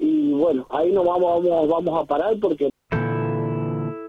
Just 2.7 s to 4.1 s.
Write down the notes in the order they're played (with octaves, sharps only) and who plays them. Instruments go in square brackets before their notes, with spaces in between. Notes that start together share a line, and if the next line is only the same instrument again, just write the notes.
[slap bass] A#2 D3 E3 [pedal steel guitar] E4 A4 G6